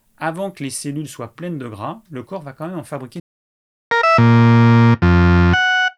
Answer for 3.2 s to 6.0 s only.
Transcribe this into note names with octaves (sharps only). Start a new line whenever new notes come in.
A#4
E5
A#2
F2
F#5